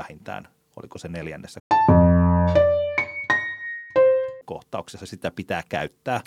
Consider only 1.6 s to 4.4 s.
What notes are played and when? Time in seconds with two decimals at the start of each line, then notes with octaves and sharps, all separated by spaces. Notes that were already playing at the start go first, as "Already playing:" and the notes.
1.71 A5
1.89 F2
2.55 D5
2.98 C#7
3.30 A#6
3.96 C5